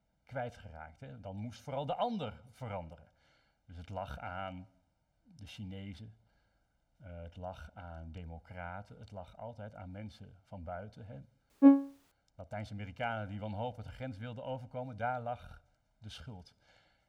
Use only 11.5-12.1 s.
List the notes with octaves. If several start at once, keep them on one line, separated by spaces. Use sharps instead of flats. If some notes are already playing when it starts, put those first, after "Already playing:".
C#4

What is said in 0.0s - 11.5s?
kwijtgeraakt. Hè. Dan moest vooral de ander veranderen. Dus het lag aan de Chinezen, eh, het lag aan democraten, het lag altijd aan mensen van buiten.